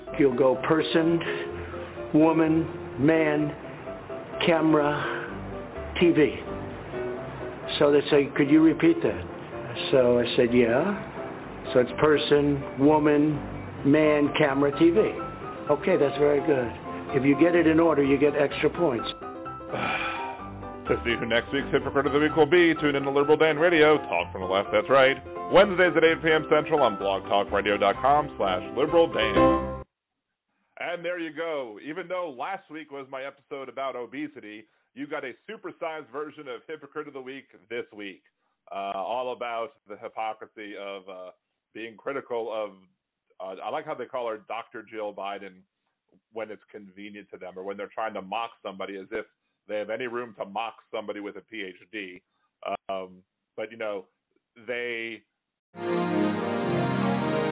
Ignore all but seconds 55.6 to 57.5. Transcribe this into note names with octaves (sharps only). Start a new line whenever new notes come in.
G#2 F3 A#3 F4
F3 G#3 D#4
G2 G3 A#3
F2 C3 D#3 A#3 F4
C3 G3 A#3 C#4
D#3 G#3 D#4 A#4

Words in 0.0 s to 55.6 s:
You'll go person, woman, man, camera, TV. So they say, could you repeat that? So I said, yeah. So it's person, woman, man, camera, TV. Okay, that's very good. If you get it in order, you get extra points. To see who next week's Hypocrite of the Week will be, tune in to Liberal Dan Radio, Talk from the Left, that's right. Wednesdays at 8 p.m. Central on blogtalkradio.com slash Liberal Dan. And there you go. Even though last week was my episode about obesity, you got a supersized version of Hypocrite of the Week this week. Uh, all about the hypocrisy of uh, being critical of, uh, I like how they call her Dr. Jill Biden when it's convenient to them or when they're trying to mock somebody as if they have any room to mock somebody with a PhD. Um, but you know, they